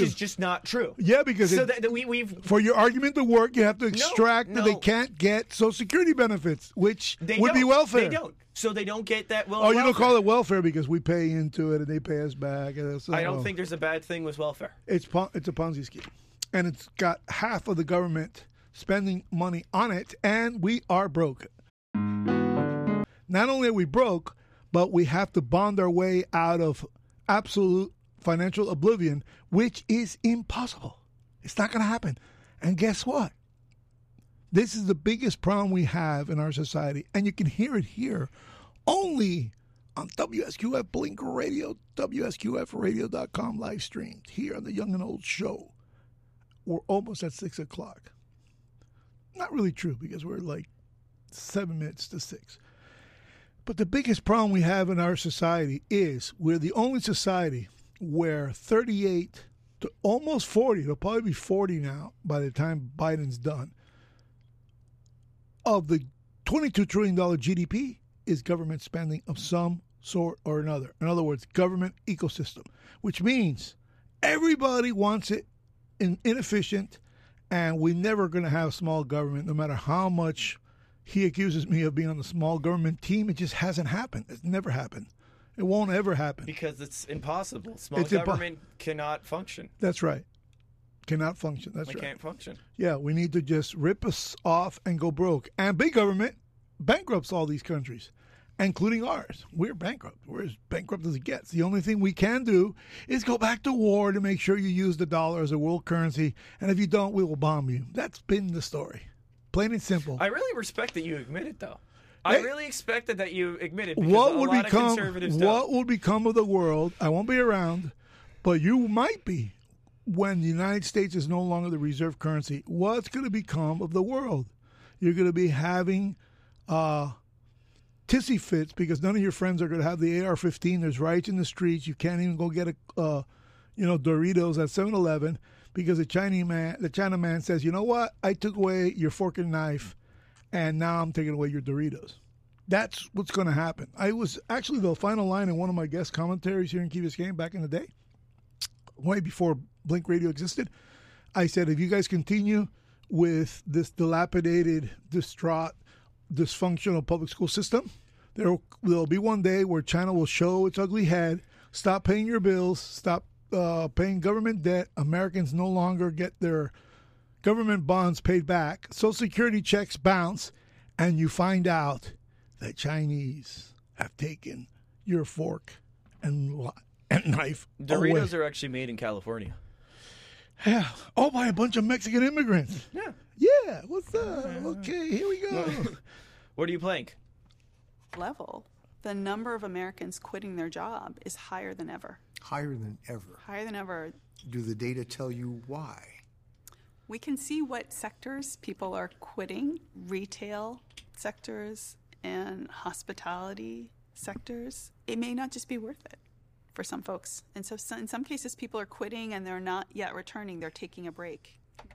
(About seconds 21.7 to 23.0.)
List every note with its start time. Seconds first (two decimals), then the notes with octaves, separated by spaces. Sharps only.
21.95 G#2
22.26 E3 B3 F#4
22.57 D3
22.87 G#3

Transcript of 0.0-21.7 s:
is just not true. Yeah, because so it- that, that we we've For your argument to work, you have to extract that they can't get Social Security benefits, which they would be welfare. They don't. So they don't get that. Well, Oh, you don't call it welfare because we pay into it and they pay us back. Uh, and that's- I don't oh. think there's a bad thing with welfare. It's pon- it's a Ponzi scheme, and it's got half of the government spending money on it, and we are broke.